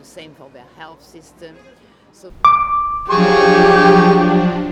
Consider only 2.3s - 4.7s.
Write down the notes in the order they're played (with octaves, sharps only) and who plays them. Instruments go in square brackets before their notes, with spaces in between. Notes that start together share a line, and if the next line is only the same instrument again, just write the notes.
[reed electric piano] D6
[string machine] F3 F#3 D4 [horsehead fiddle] G4 [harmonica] G#4 C#6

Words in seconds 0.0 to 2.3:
the same for their health system. So